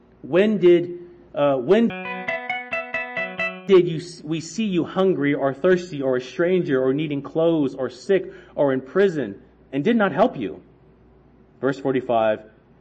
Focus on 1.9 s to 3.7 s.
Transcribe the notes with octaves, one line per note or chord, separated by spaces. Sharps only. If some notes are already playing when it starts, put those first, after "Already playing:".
Already playing: F#3
B3 B4
B3 E5
B3 F#5
B3 E5
B3 E5
F#3 E5
F#3 E5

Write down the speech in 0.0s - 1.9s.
when did uh, when